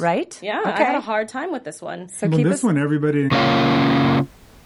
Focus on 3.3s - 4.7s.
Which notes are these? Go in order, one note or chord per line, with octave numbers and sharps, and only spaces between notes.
C#3 A#3 C#4 F4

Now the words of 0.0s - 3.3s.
Right? Yeah, Okay. I had a hard time with this one. So Well, keep this us- one, everybody, mm-hmm.